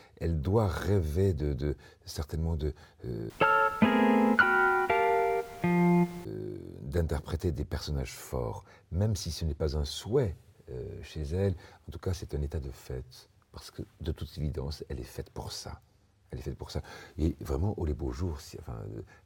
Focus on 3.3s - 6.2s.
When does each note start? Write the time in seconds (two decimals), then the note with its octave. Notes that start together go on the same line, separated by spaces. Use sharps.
3.41 A4 C#5 A5 E6 F6
3.82 A3 B3 C4 G#4 A#4
4.39 F#4 G5 B5 F6 F#6
4.90 G4 A#4 F5 A5
5.64 F3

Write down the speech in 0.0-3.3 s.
elle doit rêver de, certainement de,